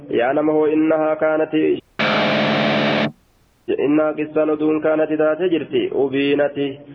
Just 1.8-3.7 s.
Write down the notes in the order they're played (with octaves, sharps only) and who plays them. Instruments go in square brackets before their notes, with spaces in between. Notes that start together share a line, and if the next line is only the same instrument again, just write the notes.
[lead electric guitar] D2 G#2